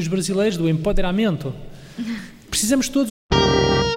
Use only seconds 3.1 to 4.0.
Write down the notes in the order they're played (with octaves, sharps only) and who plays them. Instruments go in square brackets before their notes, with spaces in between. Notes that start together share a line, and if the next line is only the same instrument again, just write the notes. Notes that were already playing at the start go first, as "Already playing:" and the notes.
[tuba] D#1 [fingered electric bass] C2 F#2 C#3 [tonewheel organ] G4 [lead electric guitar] A#4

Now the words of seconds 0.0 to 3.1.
os brasileiros, do empoderamento precisamos todos